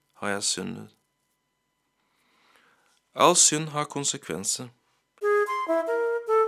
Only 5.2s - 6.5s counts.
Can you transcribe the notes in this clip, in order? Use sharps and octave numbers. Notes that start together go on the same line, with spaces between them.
G#4
C6
E4
A#4
A4